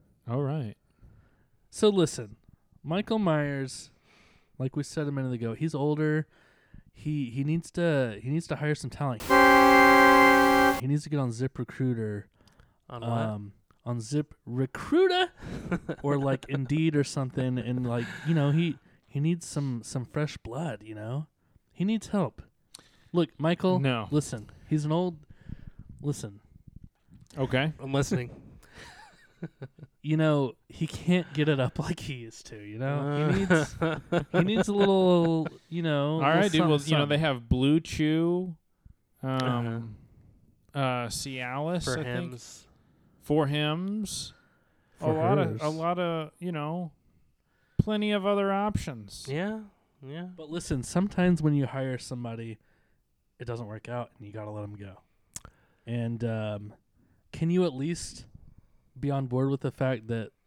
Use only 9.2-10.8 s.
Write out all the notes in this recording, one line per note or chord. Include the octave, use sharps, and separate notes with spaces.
C#4 G4 C5 C6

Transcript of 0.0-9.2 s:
all right. so listen, Michael Myers, like we said a minute ago, he's older. He he needs to he needs to hire some talent.